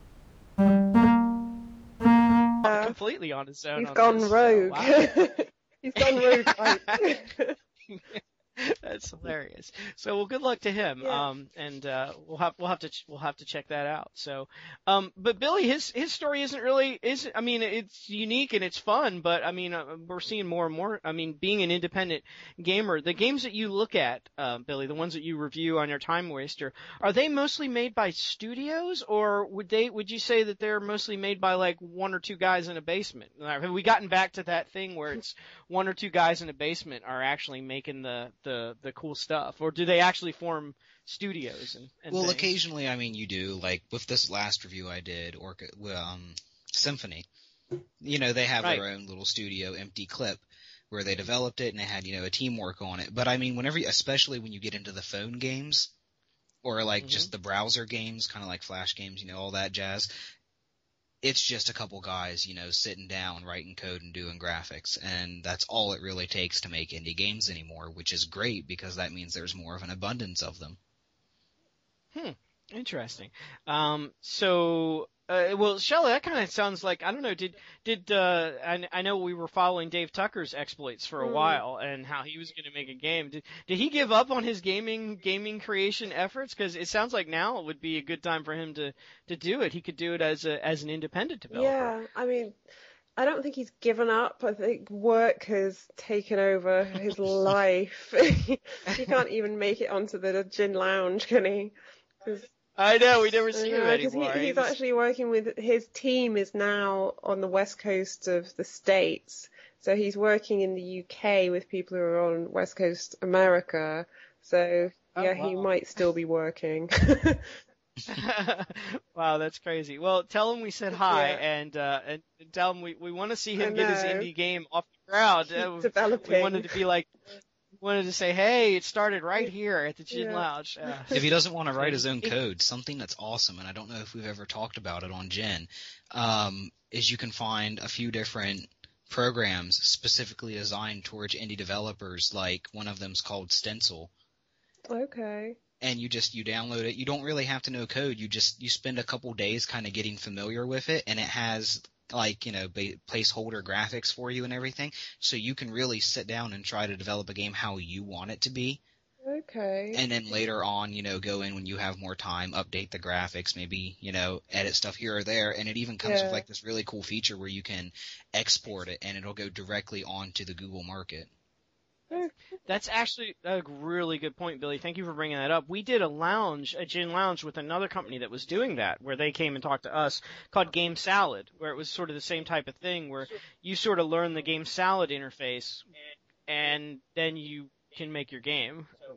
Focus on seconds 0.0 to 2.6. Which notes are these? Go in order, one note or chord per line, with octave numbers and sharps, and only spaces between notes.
G3
A#3
A#3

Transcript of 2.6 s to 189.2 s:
out completely on his own. He's gone this. rogue. Wow. He's gone rogue. That's hilarious. So, well, good luck to him. Yeah. Um, and uh, we'll have we'll have to we'll have to check that out. So, um, but Billy, his his story isn't really is I mean it's unique and it's fun, but I mean uh, we're seeing more and more. I mean, being an independent gamer, the games that you look at, uh, Billy, the ones that you review on your Time Waster, are they mostly made by studios, or would they would you say that they're mostly made by like one or two guys in a basement? Have we gotten back to that thing where it's one or two guys in a basement are actually making the the the the cool stuff, or do they actually form studios and, and well, things? occasionally, I mean, you do. Like with this last review I did, or um, Symphony. You know, they have right. their own little studio, Empty Clip, where they developed it and they had you know a teamwork on it. But I mean, whenever, especially when you get into the phone games, or like mm-hmm. just the browser games, kind of like flash games, you know, all that jazz it's just a couple guys, you know, sitting down, writing code and doing graphics, and that's all it really takes to make indie games anymore, which is great because that means there's more of an abundance of them. Hmm. Interesting. Um, so uh, well, Shelley, that kind of sounds like I don't know. Did did uh, I, I know we were following Dave Tucker's exploits for a mm. while and how he was going to make a game. Did did he give up on his gaming gaming creation efforts? Because it sounds like now it would be a good time for him to to do it. He could do it as a as an independent developer. Yeah, I mean. I don't think he's given up. I think work has taken over his life. he can't even make it onto the gin lounge, can he? Cause I know we never see him anymore. He, he's actually working with his team is now on the west coast of the states, so he's working in the UK with people who are on west coast America. So oh, yeah, wow. he might still be working. wow, that's crazy. Well, tell him we said hi yeah. and uh and tell him we we want to see him get his indie game off the ground. Uh, developing. We wanted to be like wanted to say, hey, it started right here at the Gin yeah. Lounge. Uh, if he doesn't want to write his own code, something that's awesome, and I don't know if we've ever talked about it on Gin, um, is you can find a few different programs specifically designed towards indie developers. Like one of them's called Stencyl. Okay. And you just you download it. You don't really have to know code. You just you spend a couple days kind of getting familiar with it, and it has like you know ba- placeholder graphics for you and everything, so you can really sit down and try to develop a game how you want it to be. Okay. And then later on, you know, go in when you have more time, update the graphics, maybe, you know, edit stuff here or there. And it even comes yeah. with like this really cool feature where you can export it and it'll go directly onto the Google Market. That's actually a really good point, Billy. Thank you for bringing that up. We did a lounge, a gin lounge with another company that was doing that, where they came and talked to us called Game Salad, where it was sort of the same type of thing, where you sort of learn the Game Salad interface, and then you can make your game.